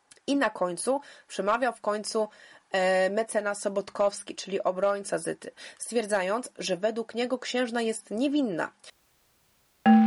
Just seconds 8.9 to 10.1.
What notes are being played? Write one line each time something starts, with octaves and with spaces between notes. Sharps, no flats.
A3